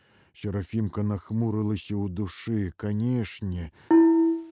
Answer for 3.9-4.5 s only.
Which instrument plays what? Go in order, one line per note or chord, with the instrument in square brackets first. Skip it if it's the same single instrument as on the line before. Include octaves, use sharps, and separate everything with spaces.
[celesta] E4